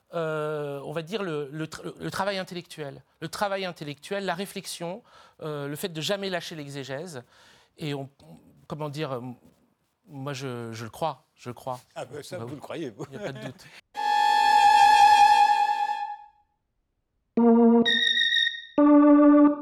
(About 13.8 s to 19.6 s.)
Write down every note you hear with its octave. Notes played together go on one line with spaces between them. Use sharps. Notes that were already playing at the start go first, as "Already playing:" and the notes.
G#5 A5
A#3
A#6
D4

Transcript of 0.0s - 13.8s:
on va dire, le, travail intellectuel. Le travail intellectuel, la réflexion, le fait de jamais lâcher l'exégèse. Et comment dire, moi je le crois. Je crois. Ah ben ça, bah vous le croyez, vous. Il n'y a pas de doute.